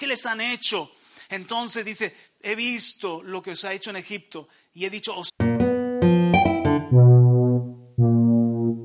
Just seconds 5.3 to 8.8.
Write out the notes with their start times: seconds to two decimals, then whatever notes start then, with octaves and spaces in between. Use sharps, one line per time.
5.40 A#2
5.60 B3
6.02 F3
6.34 G5
6.45 E4
6.65 D3
6.91 B2
7.98 A#2